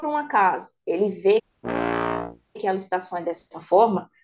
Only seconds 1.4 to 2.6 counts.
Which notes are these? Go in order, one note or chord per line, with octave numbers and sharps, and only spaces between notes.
A#1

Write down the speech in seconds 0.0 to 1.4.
um acaso ele vê